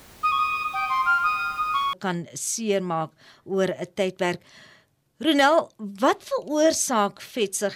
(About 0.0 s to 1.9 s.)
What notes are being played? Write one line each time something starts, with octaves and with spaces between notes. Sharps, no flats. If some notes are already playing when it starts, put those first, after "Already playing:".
D#6
C#6
D#6
G5
C6
F6
D#6
C#6